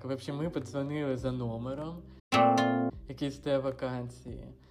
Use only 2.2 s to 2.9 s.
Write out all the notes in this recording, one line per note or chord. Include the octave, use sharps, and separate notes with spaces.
A#2 A3 C4
F4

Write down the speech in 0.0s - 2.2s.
В общем, ми подзвонили за номером,